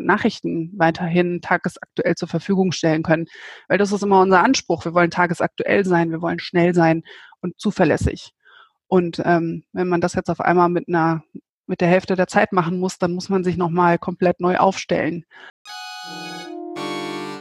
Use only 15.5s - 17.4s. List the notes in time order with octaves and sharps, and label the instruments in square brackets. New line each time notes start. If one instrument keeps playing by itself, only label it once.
[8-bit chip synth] F#5 G#5 D#6
[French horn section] G2 D#3 F3
D#4 F4
[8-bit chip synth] D3 G3 D4 [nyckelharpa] C#6